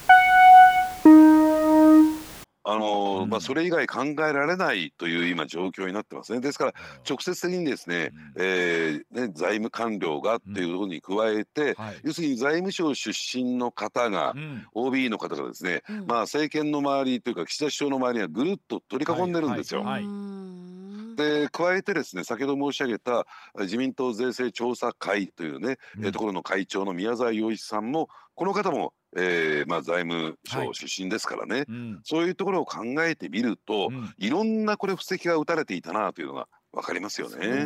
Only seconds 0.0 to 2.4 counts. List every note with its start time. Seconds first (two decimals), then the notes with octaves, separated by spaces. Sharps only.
0.09 F#5
1.05 D#4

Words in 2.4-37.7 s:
あのーうん、まあ、それ以外考えられないという今状況になってますね。ですから直接的にですねうん、えー、ね財務官僚がっていうところに加えて、うん。はい、要するに財務省出身の方が、うん、OB の方がですね、まあ、政権の周りというか岸田首相の周りにはぐるっと取り囲んでるんですよ。はい。はいで加えてですね先ほど申し上げた自民党税制調査会というね、うん、ところの会長の宮沢洋一さんもこの方もえーまあ、財務省出身ですからね、はいうん、そういうところを考えてみると、うん、いろんなこれ布石が打たれていたなというのがわかりますよね。